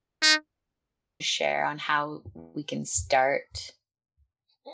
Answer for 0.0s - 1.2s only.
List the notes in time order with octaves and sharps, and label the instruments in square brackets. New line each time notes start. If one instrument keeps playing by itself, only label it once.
[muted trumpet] D#4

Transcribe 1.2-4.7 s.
share on how we can start?